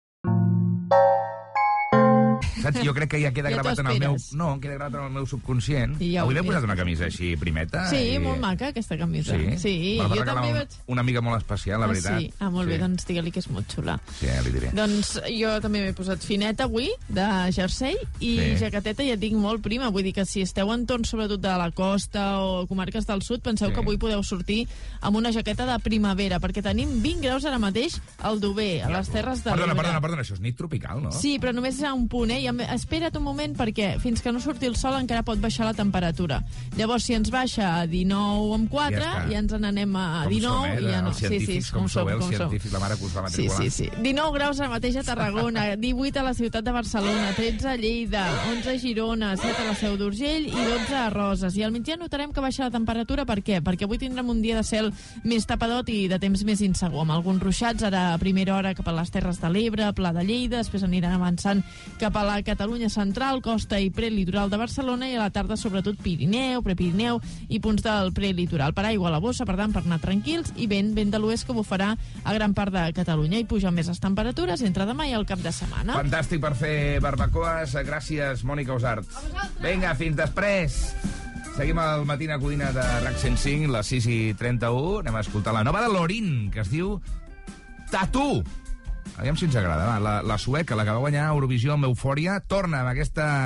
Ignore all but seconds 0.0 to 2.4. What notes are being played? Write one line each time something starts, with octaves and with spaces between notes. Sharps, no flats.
A2 F3
C#5 E5 G5 A5 A#5
G#5 C6 C#7
C3 A3 C5 G5 C6